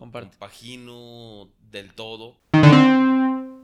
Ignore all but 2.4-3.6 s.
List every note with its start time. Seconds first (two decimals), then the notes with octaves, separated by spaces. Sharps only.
2.54 D#3
2.63 D3
2.72 C4